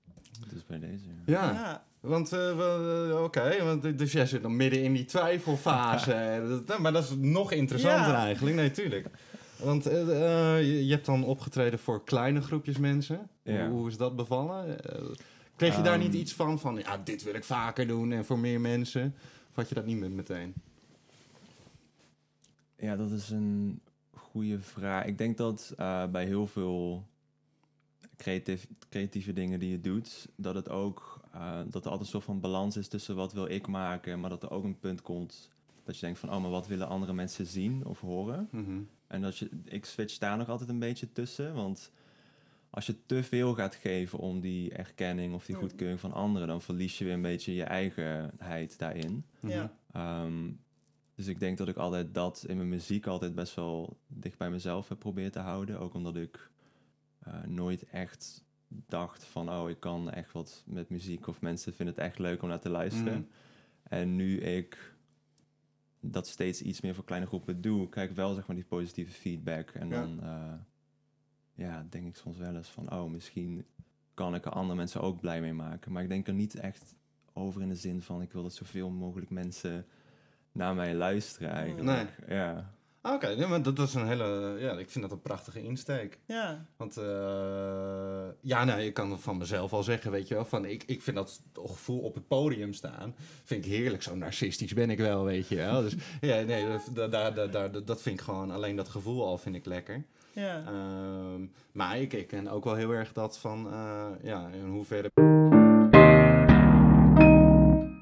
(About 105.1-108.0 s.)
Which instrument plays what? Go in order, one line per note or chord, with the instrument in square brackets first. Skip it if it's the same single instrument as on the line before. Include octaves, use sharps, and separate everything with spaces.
[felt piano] D#3
A2 D4
[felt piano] D#2 D#5 C6 [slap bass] C3
[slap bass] C2 D#3 A#3
[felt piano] D#4 D#7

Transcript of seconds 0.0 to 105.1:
Dus bij deze, ja. Ja, ja. Want uh, we- uh, oké, want dus jij zit dan midden in die twijfelfase. Dat- maar dat is nog interessanter Ja. eigenlijk. Nee, tuurlijk. Want uh, uh, je, je hebt dan opgetreden voor kleine groepjes mensen. Ja. Hoe, hoe is dat bevallen? Uh, kreeg je daar Um, niet iets van, van ja, dit wil ik vaker doen en voor meer mensen? Of had je dat niet met meteen? Ja, dat is een goede vraag. Ik denk dat eh, bij heel veel creatief, creatieve dingen die je doet, dat het ook uh, dat er altijd een soort van balans is tussen wat wil ik maken, maar dat er ook een punt komt dat je denkt van oh, maar wat willen andere mensen zien of horen? Mm -hmm. En dat je, ik switch daar nog altijd een beetje tussen, want als je te veel gaat geven om die erkenning of die goedkeuring van anderen, dan verlies je weer een beetje je eigenheid daarin. ja. Um, dus ik denk dat ik altijd dat in mijn muziek altijd best wel dicht bij mezelf heb proberen te houden. Ook omdat ik uh, nooit echt dacht van, oh, ik kan echt wat met muziek of mensen vinden het echt leuk om naar te luisteren. Mm. En nu ik dat steeds iets meer voor kleine groepen doe, krijg ik wel zeg maar die positieve feedback. En Ja. dan uh, ja, denk ik soms wel eens van, oh, misschien kan ik er andere mensen ook blij mee maken. Maar ik denk er niet echt over in de zin van, ik wil dat zoveel mogelijk mensen naar mij luisteren eigenlijk. Nee. Ja. Oké, okay, ja, maar dat is een hele. Ja, ik vind dat een prachtige insteek. Ja. Want uh, ja, nou, ik kan van mezelf al zeggen, weet je wel, van ik, ik vind dat gevoel op het podium staan, vind ik heerlijk. Zo narcistisch ben ik wel, weet je wel. Dus ja, nee, dat, dat, dat, dat, dat vind ik gewoon, alleen dat gevoel al vind ik lekker. Ja. Um, maar ik, ik ken ook wel heel erg dat van, uh, ja, in hoeverre